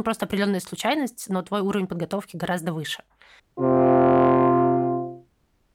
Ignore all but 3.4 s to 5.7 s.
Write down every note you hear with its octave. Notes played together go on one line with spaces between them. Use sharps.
C3 F4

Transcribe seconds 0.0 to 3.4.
просто определенная случайность, но твой уровень подготовки гораздо выше.